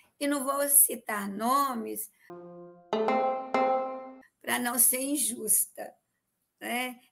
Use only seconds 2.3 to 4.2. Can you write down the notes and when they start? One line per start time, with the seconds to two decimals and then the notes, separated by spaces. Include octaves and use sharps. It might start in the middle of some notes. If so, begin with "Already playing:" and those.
Already playing: F3
2.93 A3
3.08 C4
3.54 C4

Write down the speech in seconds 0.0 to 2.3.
E não vou citar nomes